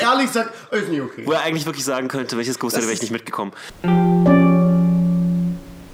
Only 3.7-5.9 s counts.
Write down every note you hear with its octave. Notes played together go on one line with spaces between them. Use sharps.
F3 G4
C#4 D5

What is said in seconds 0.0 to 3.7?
ehrlich sagt, ist nicht okay. wo er eigentlich wirklich sagen könnte, welches Großteil wäre ich nicht mitgekommen.